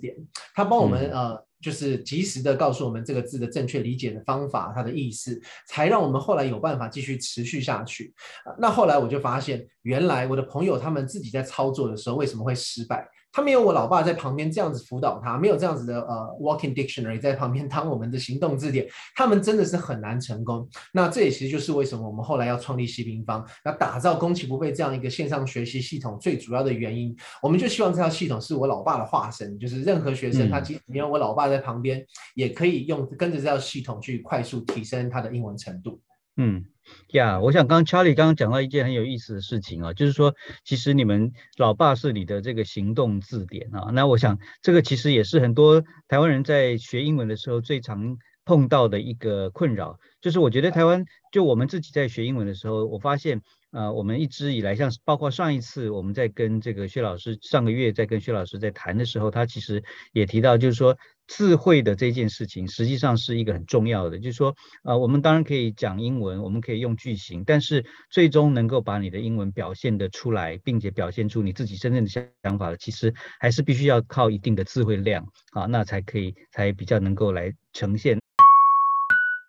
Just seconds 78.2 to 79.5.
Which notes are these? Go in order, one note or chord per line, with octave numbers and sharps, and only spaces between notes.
C#6
F#6